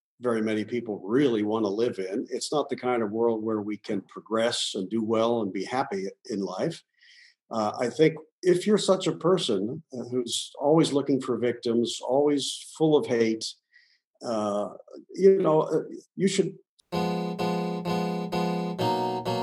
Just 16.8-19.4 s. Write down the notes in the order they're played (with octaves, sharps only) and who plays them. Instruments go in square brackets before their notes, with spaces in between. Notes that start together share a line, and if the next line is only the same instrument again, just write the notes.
[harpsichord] F3 G#3 B3
F3 G#3 B3
F3 G#3 B3
F3 G#3 B3
B2 F#3 A#3 D#4
B2 F#3 A#3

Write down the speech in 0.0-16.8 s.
very many people really want to live in. It's not the kind of world where we can progress and do well and be happy in life. Uh, I think if you're such a person who's always looking for victims, always full of hate, uh, you know, uh, you should